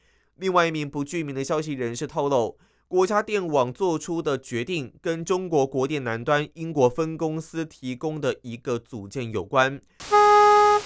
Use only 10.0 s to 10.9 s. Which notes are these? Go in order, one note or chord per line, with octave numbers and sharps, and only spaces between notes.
G#4